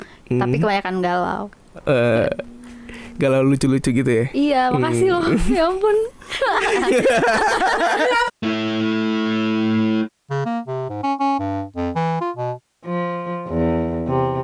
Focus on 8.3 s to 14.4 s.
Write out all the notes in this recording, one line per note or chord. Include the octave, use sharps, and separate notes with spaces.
A3 E4
C#3
A#3
C3
G#2
C#4
C#4
G2
F2
E3
F4
B2
F3
E2
C3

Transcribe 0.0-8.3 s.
Hmm. tapi kebanyakan galau Eh galau lucu-lucu gitu ya. iya makasih Hmm. loh ya ampun